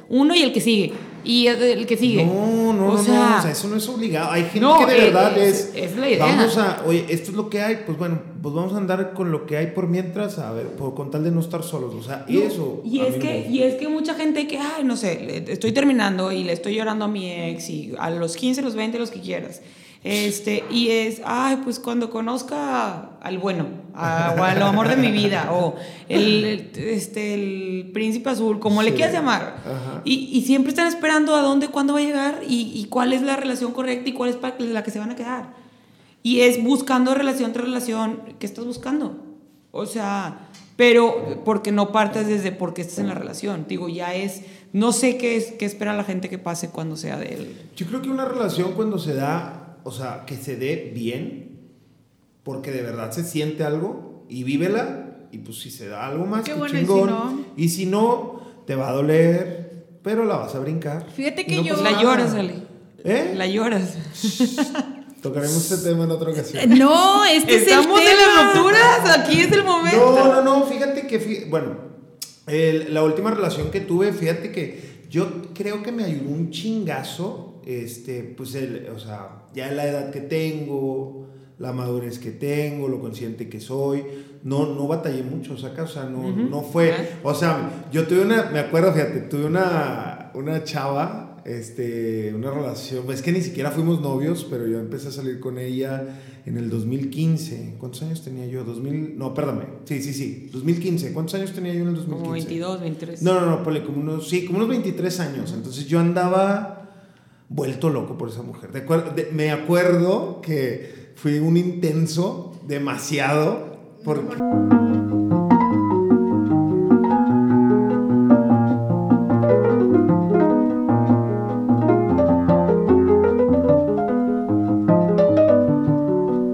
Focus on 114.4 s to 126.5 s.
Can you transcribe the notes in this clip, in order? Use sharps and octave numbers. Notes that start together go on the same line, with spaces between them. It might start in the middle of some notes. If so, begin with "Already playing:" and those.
Already playing: B3 F5
G#2
A#3
G#2
G#2
F3
A#3 A#5
B5
G#2
F#3 A#5
A#3
G#2
D#3
F#3
A#3
A#5
B3 G#5
B2
B2
G#3
B3
B2
A#3 D5
A#2
A#2
F3
A#3
A#2
D5
G#3 B4
B3 A#4
F#4
G#2 F4
F3
G#3 F4
D#4
B3
B3
A#2
A#2
G#3
B3
A#2
D#4
G#3 F4
F2
D5
F2
F3 D5
G#3 A#4
F2 F#4
G#3 G#4
B3 A#4
B4
F2
D5
B4
D3 D5
G#3
F5
B3
G#3
G#2
G#2
F3 D#5
G#3
D5
G#2
D#5
B3 D5
D3
D3
F#3
B3